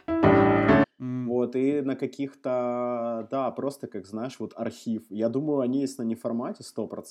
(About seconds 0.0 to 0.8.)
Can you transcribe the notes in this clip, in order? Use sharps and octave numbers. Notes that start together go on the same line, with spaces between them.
E4
A1 A2 G3 D4
D3 A3 C#4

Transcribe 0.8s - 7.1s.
Mm. Вот, и на каких-то, да, просто, как знаешь, вот архив. Я думаю, они есть на неформате 100%,